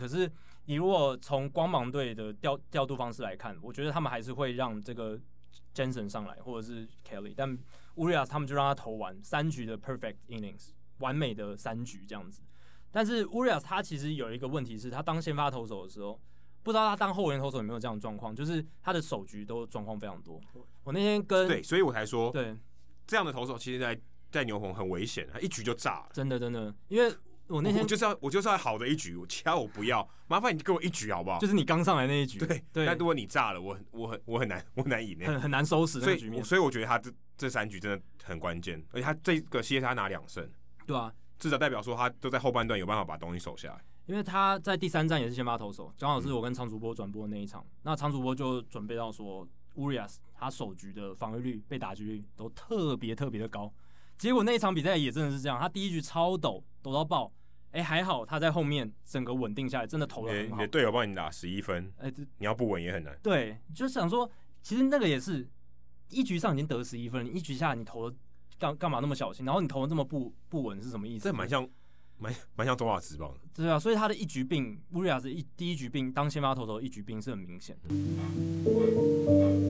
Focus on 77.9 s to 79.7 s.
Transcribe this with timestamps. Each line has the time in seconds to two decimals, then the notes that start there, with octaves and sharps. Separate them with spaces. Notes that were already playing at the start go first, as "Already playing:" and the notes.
Already playing: G2 D3
78.05 E3
78.36 E3
78.66 A3 A4
78.75 A#4
78.83 A4
78.96 D3 A#4
79.27 G2 D5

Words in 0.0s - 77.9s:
可是你如果从光芒队的调调度方式来看，我觉得他们还是会让这个。Jansen 上来，或者是 Kelly，但 Urias 他们就让他投完三局的 perfect innings，完美的三局这样子。但是 Urias 他其实有一个问题是，他当先发投手的时候，不知道他当后援投手有没有这样的状况，就是他的手局都状况非常多。我那天跟对，所以我才说，对这样的投手其实在在牛棚很危险，他一局就炸了，真的真的，因为。我那天我就是要我就是要好的一局，我其他我不要，麻烦你给我一局好不好？就是你刚上来那一局，对对。但如果你炸了，我很我很我很难我很难赢，很很难收拾那个局面。所以所以我觉得他这这三局真的很关键，而且他这个系列他拿两胜，对啊，至少代表说他都在后半段有办法把东西守下来。因为他在第三站也是先发投手，刚好是我跟常主播转播的那一场，嗯、那常主播就准备到说，Urias 他首局的防御率、被打击率都特别特别的高，结果那一场比赛也真的是这样，他第一局超抖，抖到爆。哎、欸，还好他在后面整个稳定下来，真的投了很好。你的队友帮你打十一分，哎、欸，这你要不稳也很难。对，就想说，其实那个也是一局上已经得十一分，你一局下你投的干干嘛那么小心？然后你投的这么不不稳是什么意思？这蛮像，蛮蛮像中华职棒的。对啊，所以他的一局病，Urias 是一第一局病，当先发投手一局病是很明显的。